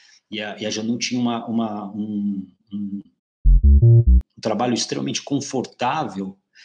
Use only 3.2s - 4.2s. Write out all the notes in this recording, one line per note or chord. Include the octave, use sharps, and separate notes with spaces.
F1
C#2
A#2
B1